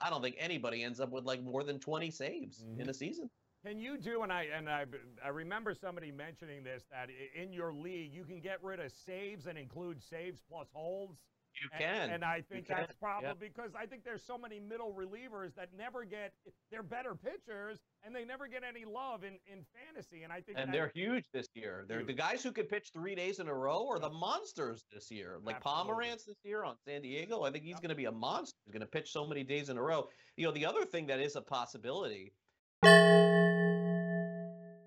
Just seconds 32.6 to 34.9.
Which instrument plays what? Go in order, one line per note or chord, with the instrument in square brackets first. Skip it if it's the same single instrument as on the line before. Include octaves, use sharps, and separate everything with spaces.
[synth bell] F3 G#4 E5 A6